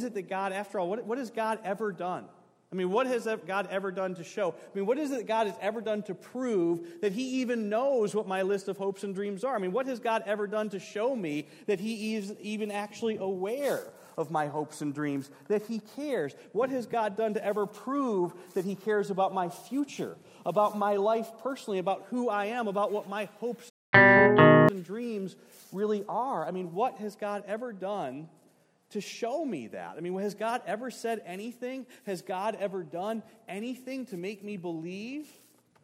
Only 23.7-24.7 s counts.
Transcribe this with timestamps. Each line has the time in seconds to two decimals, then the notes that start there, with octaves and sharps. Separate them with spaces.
23.94 B2 G3
24.16 G#3
24.38 B2 D#3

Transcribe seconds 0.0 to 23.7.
it that God, after all, what, what has God ever done? I mean, what has God ever done to show? I mean, what is it that God has ever done to prove that He even knows what my list of hopes and dreams are? I mean, what has God ever done to show me that He is even actually aware of my hopes and dreams, that He cares? What has God done to ever prove that He cares about my future, about my life personally, about who I am, about what my hopes